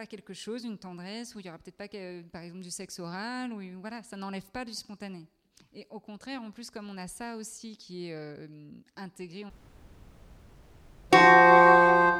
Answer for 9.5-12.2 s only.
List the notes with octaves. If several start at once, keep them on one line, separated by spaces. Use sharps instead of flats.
F3 F#4 C5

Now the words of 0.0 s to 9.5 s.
quelque chose, une tendresse, ou il n'y aura peut-être pas, par exemple, du sexe oral, ou voilà, ça n'enlève pas du spontané. Et au contraire, en plus, comme on a ça aussi qui est euh, intégré, on